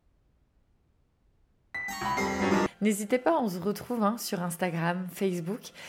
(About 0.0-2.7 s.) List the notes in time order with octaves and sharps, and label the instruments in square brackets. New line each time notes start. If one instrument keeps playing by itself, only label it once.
[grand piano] B6
[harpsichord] G5 A#5 C#6
[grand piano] C#2 B5
[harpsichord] F2 G3 A#4 [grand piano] C7
[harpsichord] G2 [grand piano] F#3 G3 C#4
[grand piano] F3 D4 A#4 [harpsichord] G3 G#3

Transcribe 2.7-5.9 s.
N'hésitez pas, on se retrouve hein, sur Instagram, Facebook.